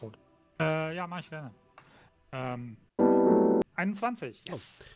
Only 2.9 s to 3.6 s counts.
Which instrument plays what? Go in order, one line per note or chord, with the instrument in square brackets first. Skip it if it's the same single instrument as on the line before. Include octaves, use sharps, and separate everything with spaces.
[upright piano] G3 B3 [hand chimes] C4 E4 B4 D#5 A5
[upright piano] F#3 A3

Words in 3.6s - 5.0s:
21. Yes.